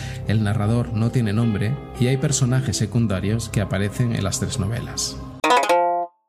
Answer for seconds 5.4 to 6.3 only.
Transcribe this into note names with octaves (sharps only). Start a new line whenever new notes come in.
D#3
B3
C#3
G#3
F3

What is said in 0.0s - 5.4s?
el narrador no tiene nombre y hay personajes secundarios que aparecen en las tres novelas.